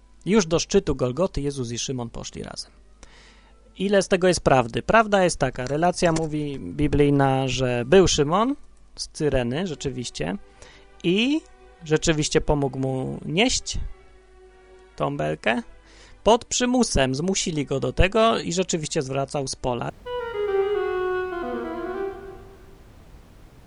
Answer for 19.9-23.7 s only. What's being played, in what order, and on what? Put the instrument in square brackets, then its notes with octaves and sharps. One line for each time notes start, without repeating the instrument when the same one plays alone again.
[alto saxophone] B4
A#4
G#4
G4
G#4
F#4
F4
B3
A#3
E4
F4
F#4
G4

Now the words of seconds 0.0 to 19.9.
Już do szczytu Golgoty Jezus i Szymon poszli razem. Ile z tego jest prawdy? Prawda jest taka, relacja mówi biblijna, że był Szymon z Cyreny, rzeczywiście, i rzeczywiście pomógł mu nieść tą belkę, pod przymusem zmusili go do tego i rzeczywiście zwracał z pola.